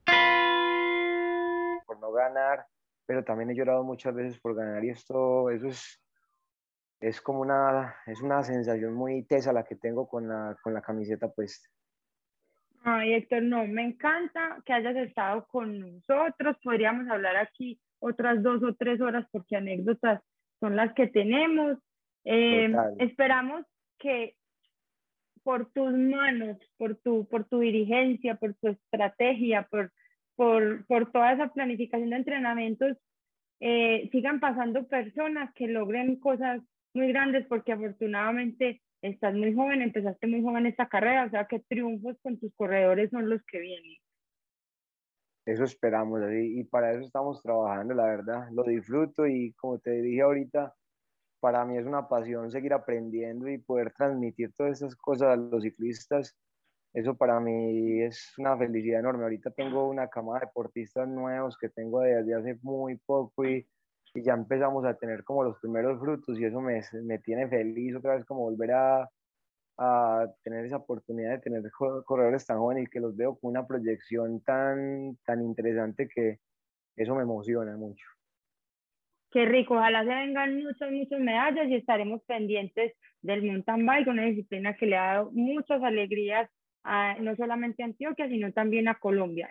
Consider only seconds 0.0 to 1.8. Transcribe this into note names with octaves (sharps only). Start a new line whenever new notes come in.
F4 B4